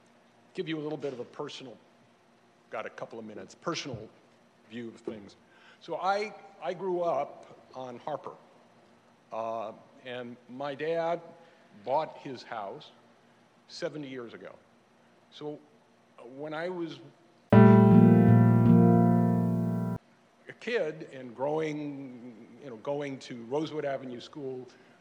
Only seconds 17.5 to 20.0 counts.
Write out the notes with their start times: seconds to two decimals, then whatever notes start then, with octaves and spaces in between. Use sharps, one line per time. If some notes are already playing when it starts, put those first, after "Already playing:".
17.52 A#2 G3 A3
17.91 F3 A#3
18.28 A#2
18.66 F3 A#3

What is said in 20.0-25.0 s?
a kid and growing, you know, going to Rosewood Avenue School,